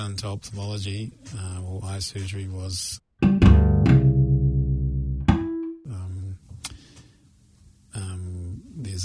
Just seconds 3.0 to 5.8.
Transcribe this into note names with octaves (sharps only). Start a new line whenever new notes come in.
G3
D2 G2
C2 C#3
E4